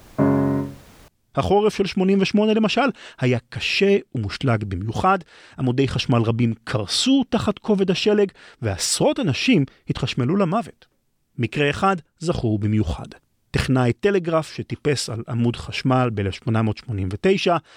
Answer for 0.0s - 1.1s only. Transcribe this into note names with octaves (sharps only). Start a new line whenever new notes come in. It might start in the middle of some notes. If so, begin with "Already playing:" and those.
F#2 C#3 G#3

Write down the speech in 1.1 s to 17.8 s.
החורף של 88 למשל היה קשה ומושלג במיוחד, עמודי חשמל רבים קרסו תחת כובד השלג ועשרות אנשים התחשמלו למוות. מקרה אחד זכור במיוחד. טכנאי טלגרף שטיפס על עמוד חשמל ב-1889